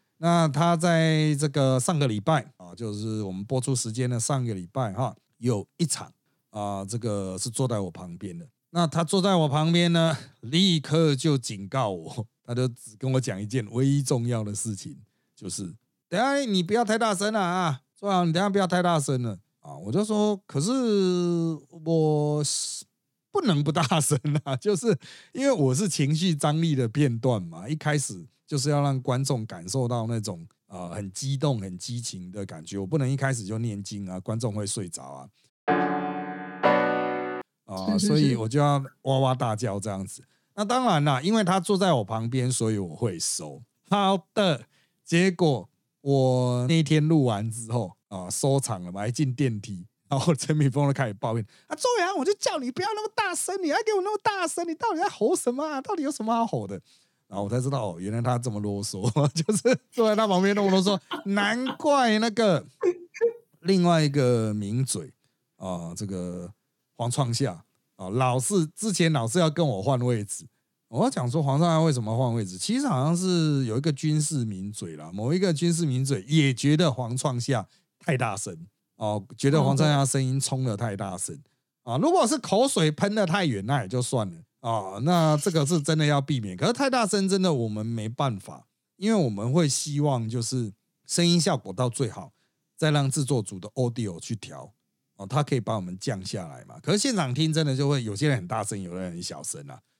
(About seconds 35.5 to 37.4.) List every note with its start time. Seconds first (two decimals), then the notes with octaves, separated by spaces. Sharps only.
35.68 F#2 D3 F3
36.63 B2 F#3 B3 D4 F#4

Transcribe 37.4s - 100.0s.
啊， 所以我就要哇哇大叫这样子。那当然啦，因为他坐在我旁边，所以我会收。好的，结果我那天录完之后啊，收场了嘛，一进电梯，然后陈敏峰就开始抱怨：“啊，周阳，我就叫你不要那么大声，你还给我那么大声，你到底在吼什么啊？到底有什么好吼的？”然后我才知道，原来他这么啰嗦， 就是坐在他旁边那么啰嗦，难怪那个另外一个名嘴啊，这个黄创夏。啊，老是之前老是要跟我换位置，我要讲说皇上为什么换位置？其实好像是有一个军事名嘴啦，某一个军事名嘴也觉得皇创下太大声哦，觉得皇创下声音冲的太大声啊。如果是口水喷的太远，那也就算了啊。那这个是真的要避免，可是太大声真的我们没办法，因为我们会希望就是声音效果到最好，再让制作组的 audio 去调。哦，它可以把我们降下来嘛？可是现场听真的就会有些人很大声，有的人很小声啊。